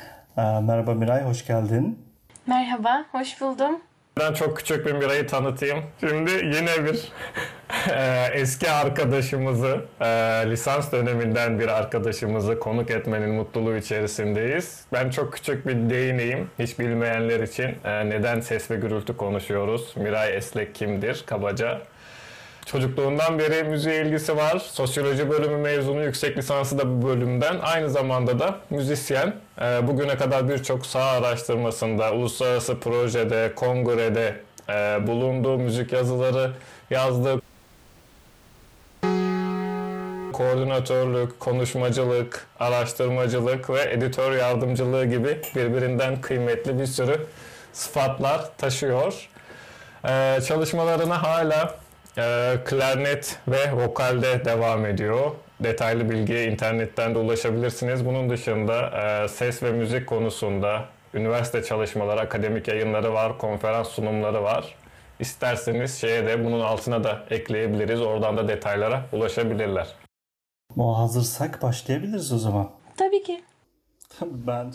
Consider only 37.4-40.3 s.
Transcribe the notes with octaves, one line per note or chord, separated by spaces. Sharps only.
F#3 G#4